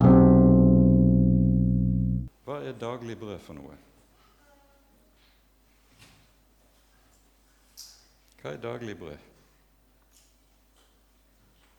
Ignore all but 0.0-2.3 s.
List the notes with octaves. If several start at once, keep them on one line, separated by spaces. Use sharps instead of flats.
B1 C3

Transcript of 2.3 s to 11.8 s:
Hva er daglig brød for noe? Hva er daglig brød?